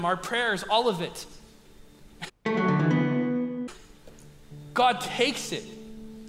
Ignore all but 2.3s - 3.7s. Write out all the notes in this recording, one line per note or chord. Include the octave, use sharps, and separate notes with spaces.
A3
F#3
D3
E3
B3